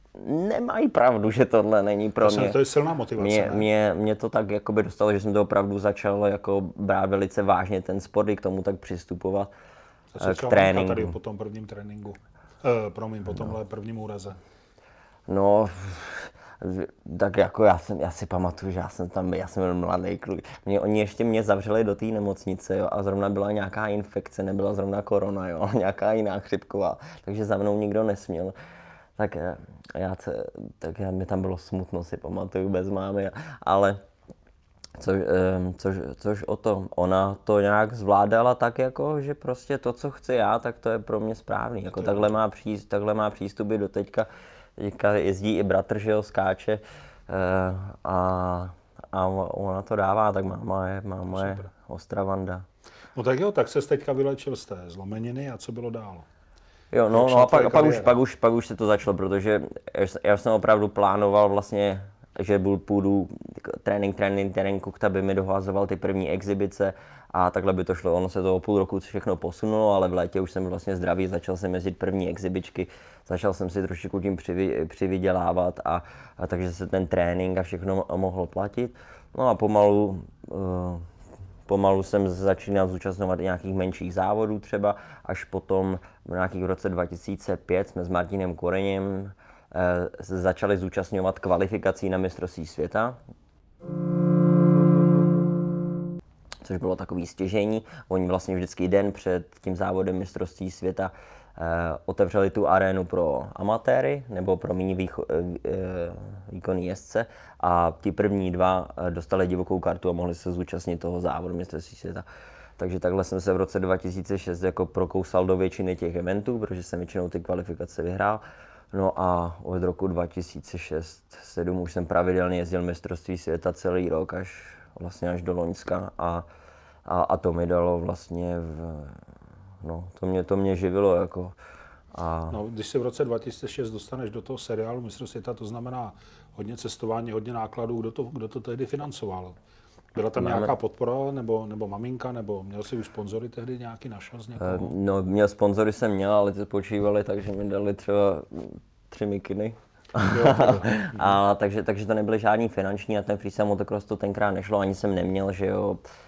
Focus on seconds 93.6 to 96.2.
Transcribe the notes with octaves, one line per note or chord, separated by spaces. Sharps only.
D3 F3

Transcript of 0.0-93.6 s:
nemají pravdu, že tohle není pro mě. to je silná motivace, Mě, ne? mě, mě to tak jakoby dostalo, že jsem to opravdu začal jako brát velice vážně ten sport i k tomu tak přistupovat To eh, k tréninku. tady po tom prvním tréninku. Uh, promiň, po tomhle prvním úraze. No, tak jako já, jsem, já si pamatuju, že já jsem tam, já jsem byl mladý kluk. Mě, oni ještě mě zavřeli do té nemocnice jo, a zrovna byla nějaká infekce, nebyla zrovna korona, jo, nějaká jiná chřipková, takže za mnou nikdo nesměl. Tak eh, já, se, tak já, mi tam bylo smutno, si pamatuju, bez mámy, ale co, ehm, což, což o tom, ona to nějak zvládala tak jako, že prostě to, co chci já, tak to je pro mě správný. Jako takhle, má přístup, takhle má přístupy do teďka, teďka jezdí i bratr, že jo, skáče eh, a, a ona to dává, tak máma je, máma je ostravanda. No tak jo, tak se teďka vylečil z té zlomeniny a co bylo dál? Jo, no, no a pak, pak, už, pak, už, pak už se to začalo, protože já jsem opravdu plánoval vlastně, že byl půjdu trénink, trénink, trénink, Kukta by mi dohazoval ty první exibice a takhle by to šlo. Ono se to o půl roku všechno posunulo, ale v létě už jsem vlastně zdravý, začal jsem jezdit první exibičky, začal jsem si trošičku tím přivy, přivydělávat a, a takže se ten trénink a všechno mohlo platit. No a pomalu uh, Pomalu jsem začínal zúčastňovat nějakých menších závodů třeba, až potom v nějakých roce 2005 jsme s Martinem Koreněm začali zúčastňovat kvalifikací na mistrovství světa,